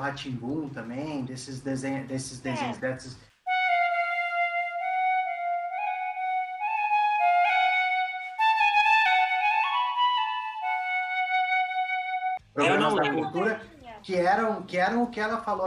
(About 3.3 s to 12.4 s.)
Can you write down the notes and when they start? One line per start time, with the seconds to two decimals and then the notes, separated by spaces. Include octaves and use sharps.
3.47 F#5
3.69 F5
3.91 F5
4.80 F#5
5.26 F5
5.70 F#5
5.78 G#5
5.87 F#5
6.15 F#5
6.60 G#5
6.68 A5
6.77 G#5
6.90 G#5
7.19 F5
7.45 G#5
7.49 F#5
8.39 A5
8.56 A5
8.60 G#5
8.73 G#5
8.84 A5
9.06 F#5
9.28 F#5
9.41 G#5
9.51 A5
9.64 C#6
9.73 B5
9.95 B5
10.18 A5
10.62 F#5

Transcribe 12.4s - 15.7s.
programas da cultura, que eram, que eram o que ela falou